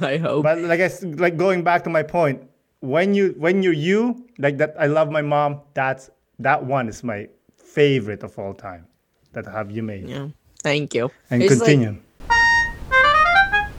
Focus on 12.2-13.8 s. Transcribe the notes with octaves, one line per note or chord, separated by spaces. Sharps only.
A#5
C5
D5
D#5
F5
G5
G#5